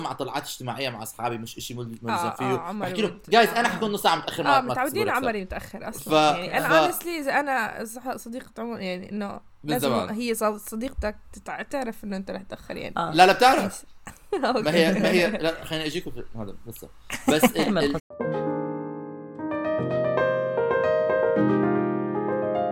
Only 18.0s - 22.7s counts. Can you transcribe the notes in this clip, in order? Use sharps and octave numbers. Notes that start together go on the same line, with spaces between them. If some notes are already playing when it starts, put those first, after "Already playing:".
D5
D#3 A#3 C5
G#4
D4
D#4
D5
D#5
C3 F3 A#3 D#5
D#5
D5
C5
A#4
C5
D#5
C5
A#4
C3 F3 G#3 D#4
G4
F4
G4
G#4
C5
D#5
F5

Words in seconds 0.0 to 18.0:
مع طلعات اجتماعية مع أصحابي مش شيء ملزم آه، فيه آه، بحكي لهم جايز آه. أنا حكون نص ساعة متأخر آه ما- ما متعودين عمري متأخر أصلا ف- يعني أنا ف- إذا أنا صديقه عمر يعني إنه لازم زمان. هي صديقتك تتع- تعرف إنه أنت رح تأخر يعني آه. لا لا بتعرف ما. هي ما هي لا خليني أجيكم في هذا لسه بس قصة، آه.